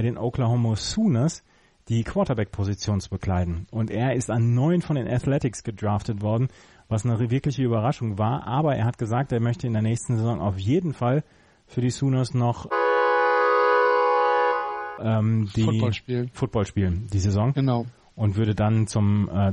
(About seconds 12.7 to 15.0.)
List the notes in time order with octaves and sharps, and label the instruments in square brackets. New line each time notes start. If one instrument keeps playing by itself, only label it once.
[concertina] F4 G#4 B4 C#5